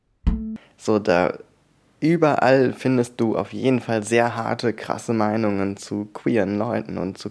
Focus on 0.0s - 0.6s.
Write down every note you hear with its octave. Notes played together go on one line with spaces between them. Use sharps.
A3